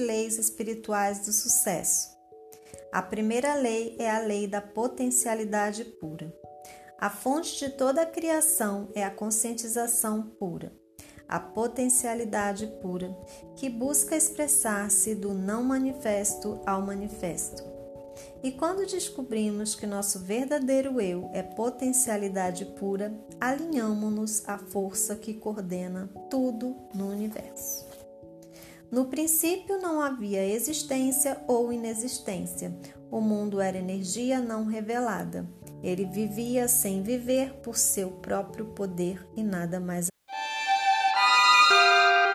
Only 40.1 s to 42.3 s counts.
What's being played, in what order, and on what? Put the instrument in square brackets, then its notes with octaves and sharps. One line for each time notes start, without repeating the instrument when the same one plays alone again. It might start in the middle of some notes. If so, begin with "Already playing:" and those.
[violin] G5 A5
[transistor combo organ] B5 [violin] D#6 F6
[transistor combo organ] G4 F5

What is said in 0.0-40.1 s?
Leis Espirituais do Sucesso. A primeira lei é a lei da potencialidade pura. A fonte de toda a criação é a conscientização pura, a potencialidade pura, que busca expressar-se do não manifesto ao manifesto. E quando descobrimos que nosso verdadeiro eu é potencialidade pura, alinhamos-nos à força que coordena tudo no universo. No princípio não havia existência ou inexistência. O mundo era energia não revelada. Ele vivia sem viver por seu próprio poder e nada mais